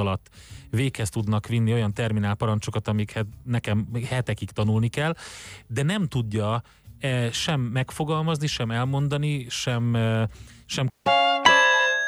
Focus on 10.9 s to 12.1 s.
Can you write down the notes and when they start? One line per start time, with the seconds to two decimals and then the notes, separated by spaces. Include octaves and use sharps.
11.06 C#4 F5
11.46 C5 D5 E5 A5 B5 G#6